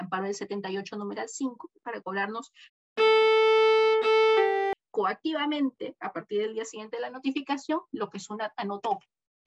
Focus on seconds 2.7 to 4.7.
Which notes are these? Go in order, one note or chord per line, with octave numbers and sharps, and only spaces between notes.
A4
A4
G4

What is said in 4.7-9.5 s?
coactivamente a partir del día siguiente de la notificación lo que SUNAT anotó.